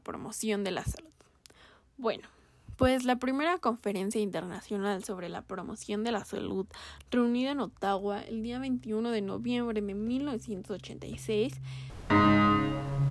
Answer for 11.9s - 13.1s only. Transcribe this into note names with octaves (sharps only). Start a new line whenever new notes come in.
G#2 C#3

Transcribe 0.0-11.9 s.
promoción de la salud. Bueno, pues la primera conferencia internacional sobre la promoción de la salud, reunida en Ottawa el día 21 de noviembre de 1986,